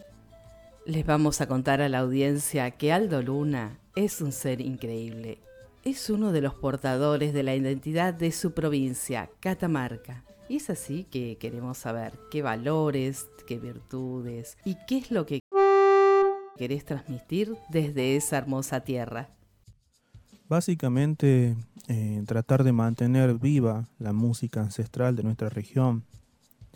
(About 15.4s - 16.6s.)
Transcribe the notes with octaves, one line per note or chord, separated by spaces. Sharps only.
G4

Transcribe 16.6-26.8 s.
querés transmitir desde esa hermosa tierra. Básicamente, eh, tratar de mantener viva la música ancestral de nuestra región.